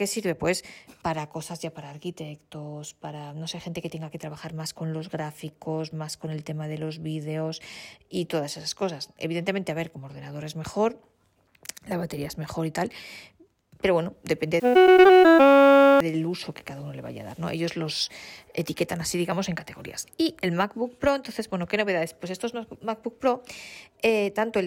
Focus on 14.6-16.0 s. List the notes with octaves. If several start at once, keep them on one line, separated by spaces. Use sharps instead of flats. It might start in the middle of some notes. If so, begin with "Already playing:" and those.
B3
F#4
F#4
F#4
G4
F#4
E4
C#4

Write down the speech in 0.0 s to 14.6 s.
qué sirve? Pues para cosas ya para arquitectos, para, no sé, gente que tenga que trabajar más con los gráficos, más con el tema de los vídeos y todas esas cosas. Evidentemente, a ver, como ordenador es mejor, la batería es mejor y tal, pero bueno, depende